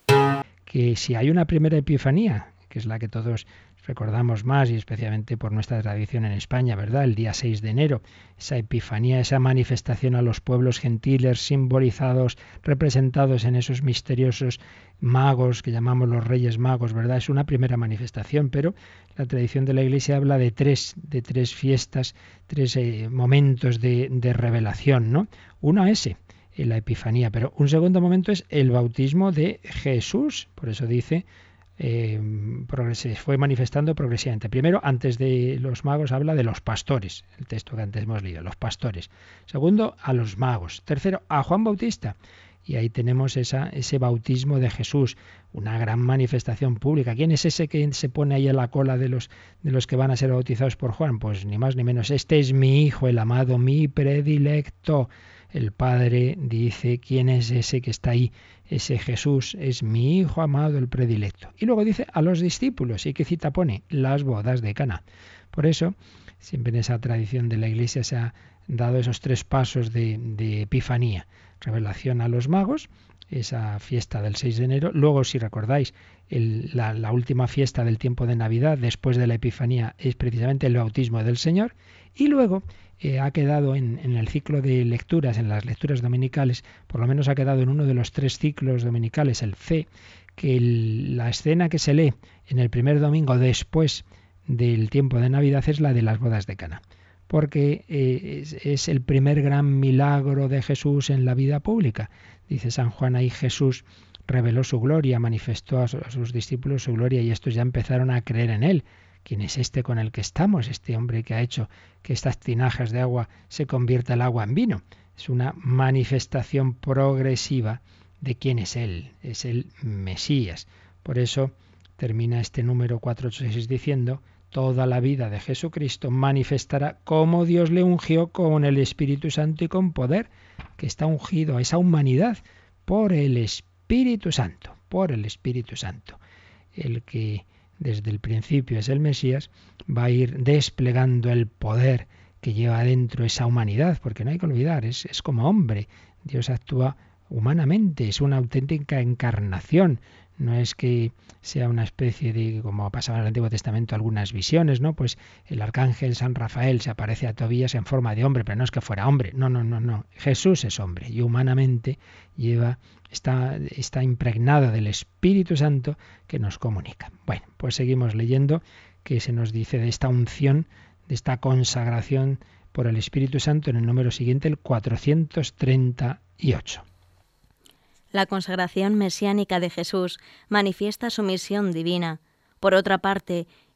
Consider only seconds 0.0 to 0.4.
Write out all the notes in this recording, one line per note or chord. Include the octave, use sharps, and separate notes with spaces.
C#3